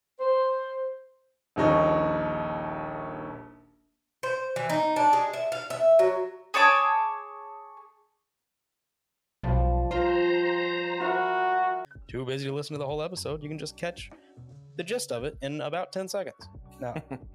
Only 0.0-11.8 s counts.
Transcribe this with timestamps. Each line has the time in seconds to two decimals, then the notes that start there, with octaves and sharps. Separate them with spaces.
0.20 C5
1.56 D#1 A#1 D#2 D#4 C#6
4.23 C5
4.56 E3
4.70 D#4
4.96 D4
5.13 G#3
5.33 E5
5.52 F5
5.70 E5
5.99 F#3
6.54 G#4 C#5 A5 D6
9.43 B1 F3 G3 A5
9.91 F4 C5 A#5
11.01 E4 F#4 A#4 F#5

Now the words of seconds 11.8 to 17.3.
too busy to listen to the whole episode, you can just catch the gist of it in about 10 seconds. Now,